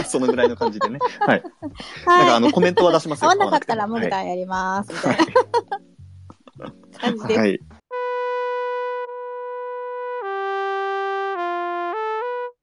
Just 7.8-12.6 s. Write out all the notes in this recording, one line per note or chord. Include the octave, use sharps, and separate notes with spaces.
B4
B4
G4
F4
A4
B4